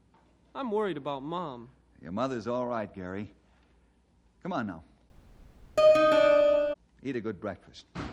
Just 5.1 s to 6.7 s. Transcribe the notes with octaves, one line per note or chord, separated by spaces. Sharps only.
D#5
D#4
D4